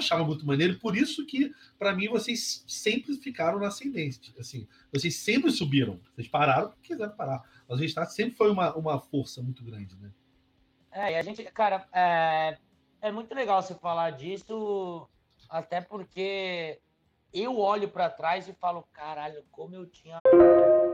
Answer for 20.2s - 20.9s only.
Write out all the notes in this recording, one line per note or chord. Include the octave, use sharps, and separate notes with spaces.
C5
F4
D#5